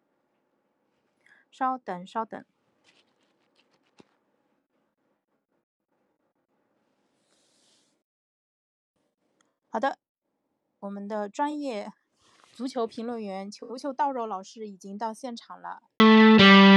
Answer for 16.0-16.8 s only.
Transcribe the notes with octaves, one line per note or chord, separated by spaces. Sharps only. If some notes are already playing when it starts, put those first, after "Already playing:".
Already playing: A3
G3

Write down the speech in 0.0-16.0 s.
稍等，稍等。好的，我们的专业足球评论员球球道肉老师已经到现场了。